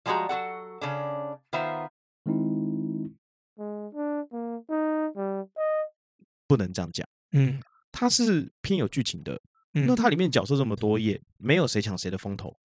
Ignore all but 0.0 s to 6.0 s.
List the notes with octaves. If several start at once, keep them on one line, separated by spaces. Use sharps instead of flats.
F3 G3 G#3 D4 F#4 A#5
F#3 F#4 A4 F#5
C#3 C#4 D4
D#3 B3 F4 C5 E5 A#5
D#3 G#3 C4 D#4 E4
G#3
D4
A#3
D#4
G3
D#5